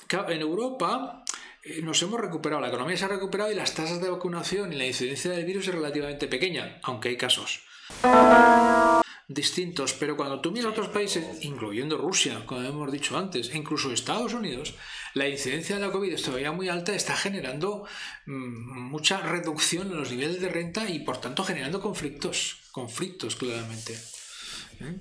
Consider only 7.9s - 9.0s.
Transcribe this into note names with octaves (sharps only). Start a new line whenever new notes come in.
B3
A3
E4
A#3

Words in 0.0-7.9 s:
en Europa eh, nos hemos recuperado, la economía se ha recuperado y las tasas de vacunación y la incidencia del virus es relativamente pequeña, aunque hay casos